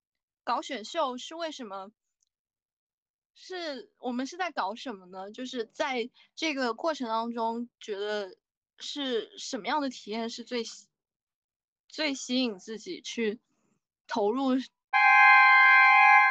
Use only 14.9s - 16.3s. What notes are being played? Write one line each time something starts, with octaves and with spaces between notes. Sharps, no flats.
G5 G#5 C6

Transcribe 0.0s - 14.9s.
搞选秀是为什么？是我们是在搞什么呢？就是在这个过程当中，觉得是什么样的体验是最最吸引自己去投入